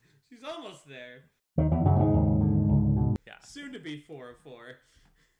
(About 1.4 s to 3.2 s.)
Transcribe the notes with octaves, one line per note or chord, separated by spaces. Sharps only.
D#2 D#3
E2 E3
F#2 C#3 F#3
G#2 G#3
D#2
D3
C#2
B2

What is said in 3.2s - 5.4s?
Yeah. Soon to be four of four.